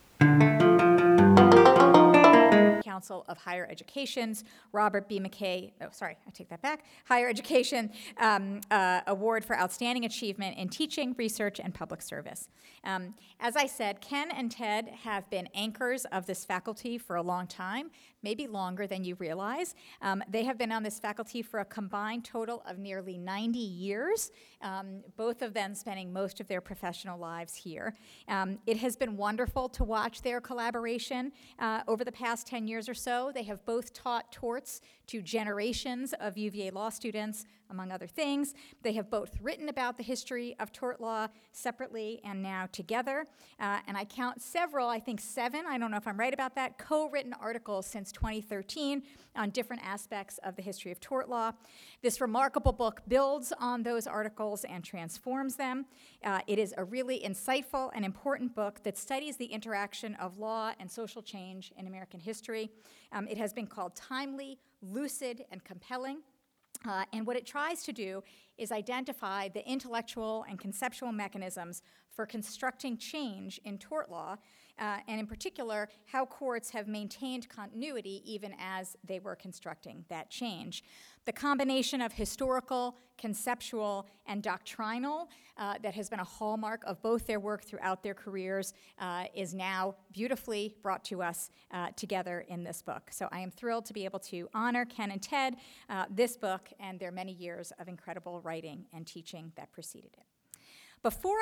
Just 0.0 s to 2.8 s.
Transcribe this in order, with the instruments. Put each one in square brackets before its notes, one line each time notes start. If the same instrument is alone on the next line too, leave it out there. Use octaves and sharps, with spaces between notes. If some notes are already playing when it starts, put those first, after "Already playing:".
[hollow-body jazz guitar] D3
A3
F3
F3
F3
G2
[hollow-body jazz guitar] F3 [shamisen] B3
[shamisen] A#3 [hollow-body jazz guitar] G4
[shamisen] C4
[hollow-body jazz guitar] F3 [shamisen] C#4
[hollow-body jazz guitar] F3 [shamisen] D#4
[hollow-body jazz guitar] D4
[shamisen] E4
[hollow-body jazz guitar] A#3
G#3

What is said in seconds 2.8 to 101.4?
Council of Higher Education's Robert B. McKay, oh, sorry, I take that back, Higher Education um, uh, Award for Outstanding Achievement in Teaching, Research, and Public Service. Um, as I said, Ken and Ted have been anchors of this faculty for a long time, maybe longer than you realize. Um, they have been on this faculty for a combined total of nearly 90 years, um, both of them spending most of their professional lives here. Um, it has been wonderful to watch their collaboration uh, over the past 10 years or so. They have both taught torts to generations of UVA law students, among other things. They have both written about the history of tort law separately and now together. Uh, and I count several, I think seven, I don't know if I'm right about that, co written articles since 2013 on different aspects of the history of tort law. This remarkable book builds on those articles and transforms them. Uh, it is a really insightful and important book that studies the interaction of law and social change in American history. Um, it has been called timely, lucid, and compelling. Uh, and what it tries to do is identify the intellectual and conceptual mechanisms for constructing change in tort law, uh, and in particular, how courts have maintained continuity even as they were constructing that change. The combination of historical, conceptual, and doctrinal uh, that has been a hallmark of both their work throughout their careers uh, is now beautifully brought to us uh, together in this book. So I am thrilled to be able to honor Ken and Ted, uh, this book, and their many years of incredible writing and teaching that preceded it. Before